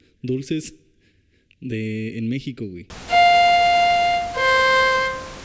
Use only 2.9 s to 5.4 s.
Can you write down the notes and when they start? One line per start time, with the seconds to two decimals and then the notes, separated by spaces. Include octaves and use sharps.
3.11 F5
4.36 C5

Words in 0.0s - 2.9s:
dulces de en México, güey.